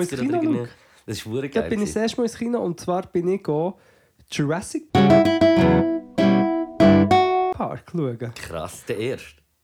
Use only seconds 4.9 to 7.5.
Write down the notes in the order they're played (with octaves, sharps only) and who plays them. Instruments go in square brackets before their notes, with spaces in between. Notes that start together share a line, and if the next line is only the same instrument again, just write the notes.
[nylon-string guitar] C#3 G3 C#4 F#4
E4
E4
E4
E2 C#3 F#3
B2 G3 C#4 E4
G2 D3 G3 B3 D4 E4
F#4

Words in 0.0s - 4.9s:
ins 80er. Kino, oder irgendwie. Das ist hure Da geil. bin ich das erste Mal ins Kino und zwar bin ich go Jurassic